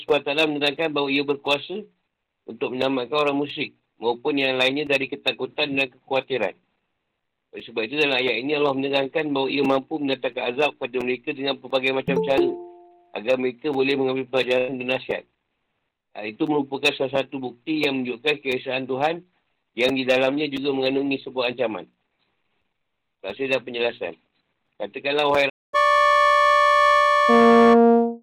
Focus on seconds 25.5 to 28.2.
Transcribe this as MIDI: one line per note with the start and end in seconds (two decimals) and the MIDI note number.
25.74 27.73 74
25.74 27.73 85
27.30 28.12 58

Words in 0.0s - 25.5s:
SWT menerangkan bahawa ia berkuasa untuk menyelamatkan orang musyrik maupun yang lainnya dari ketakutan dan kekhawatiran. Oleh sebab itu dalam ayat ini Allah menerangkan bahawa ia mampu mendatangkan azab kepada mereka dengan pelbagai macam cara agar mereka boleh mengambil pelajaran dan nasihat. Ha, itu merupakan salah satu bukti yang menunjukkan keesaan Tuhan yang di dalamnya juga mengandungi sebuah ancaman. Rasul dan penjelasan. Katakanlah wahai